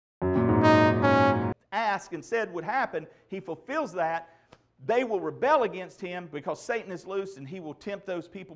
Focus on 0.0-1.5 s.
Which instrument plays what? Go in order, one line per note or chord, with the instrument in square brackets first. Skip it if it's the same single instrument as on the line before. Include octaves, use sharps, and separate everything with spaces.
[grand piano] F#2
A#2
G#2
[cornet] D#4
C#4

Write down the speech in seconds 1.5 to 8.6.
asked and said would happen. He fulfills that they will rebel against him because Satan is loose and he will tempt those people